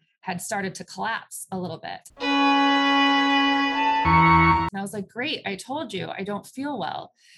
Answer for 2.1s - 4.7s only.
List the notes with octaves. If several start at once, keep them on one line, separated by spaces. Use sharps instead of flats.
C#4 B4
A5
E2 A#5 C#6